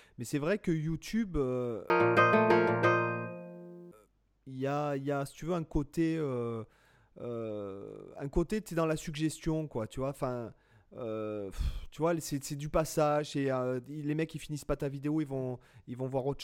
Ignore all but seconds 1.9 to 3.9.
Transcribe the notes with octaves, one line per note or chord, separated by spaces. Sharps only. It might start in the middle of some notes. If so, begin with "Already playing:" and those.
Already playing: F3 A#4 C#5 D#5
A#2
A#2 C5 D#5
A3
F3 A#4 C#5
A#2
A#2 C5 D#5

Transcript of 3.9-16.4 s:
il y a, y, a, si tu veux, un côté. un côté, tu es dans la suggestion, quoi, tu vois. Enfin. Euh, tu vois, c'est du passage. Et euh, les mecs, ils finissent pas ta vidéo, ils vont, ils vont voir autre